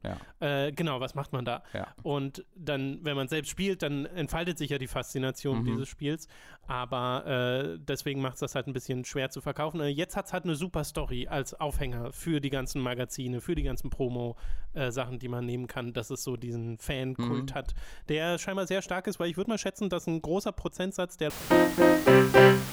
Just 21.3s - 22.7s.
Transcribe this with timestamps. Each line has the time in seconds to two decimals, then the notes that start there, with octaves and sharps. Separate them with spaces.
21.50 F3 C4 D#4
21.78 F3 C4 D#4
22.06 C3 G3 C4 G4
22.34 C3 G3 C4 G4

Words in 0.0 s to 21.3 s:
Ja. Äh, genau, was macht man da? Ja. Und dann, wenn man selbst spielt, dann entfaltet sich ja die Faszination Mhm. dieses Spiels. Aber äh, deswegen macht es das halt ein bisschen schwer zu verkaufen. Äh, jetzt hat es halt eine super Story als Aufhänger für die ganzen Magazine, für die ganzen Promo-Sachen, die man nehmen kann, dass es so diesen Fan-Kult Mhm. hat, der scheinbar sehr stark ist, weil ich würde mal schätzen, dass ein großer Prozentsatz der